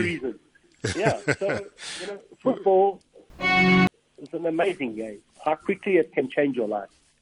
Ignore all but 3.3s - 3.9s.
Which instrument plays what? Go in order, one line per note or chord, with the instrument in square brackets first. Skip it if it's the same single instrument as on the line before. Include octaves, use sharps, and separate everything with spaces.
[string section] F#2 C#3 E3 F#4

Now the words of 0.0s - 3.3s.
reasons. Yeah. So you know, football